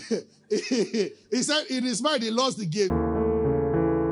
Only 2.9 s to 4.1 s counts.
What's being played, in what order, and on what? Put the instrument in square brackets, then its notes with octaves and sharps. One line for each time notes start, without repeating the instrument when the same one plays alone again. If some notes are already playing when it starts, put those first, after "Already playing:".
Already playing: [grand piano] D#2 C#3 E3 A3
A3
C#3
E3